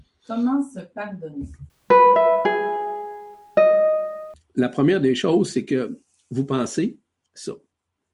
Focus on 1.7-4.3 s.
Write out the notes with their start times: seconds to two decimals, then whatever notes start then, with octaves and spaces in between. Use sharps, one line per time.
1.90 B4
2.16 E5
2.45 G#4
3.57 D#5